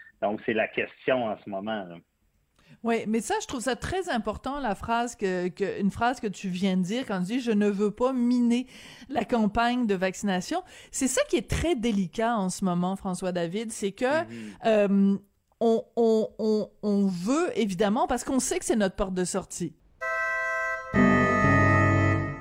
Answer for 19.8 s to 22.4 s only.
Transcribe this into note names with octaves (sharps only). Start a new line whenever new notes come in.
C5 E5
F#1 G3 B3 A4 D#5 E5
G1 C#3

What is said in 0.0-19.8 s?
donc, c'est la question en ce moment. Oui, mais ça, je trouve ça très important, la phrase que, que, une phrase que tu viens de dire quand tu dis je ne veux pas miner la campagne de vaccination. C'est ça qui est très délicat en ce moment, François David, c'est que mm-hmm. euh, on, on, on, on, veut évidemment parce qu'on sait que c'est notre porte de sortie,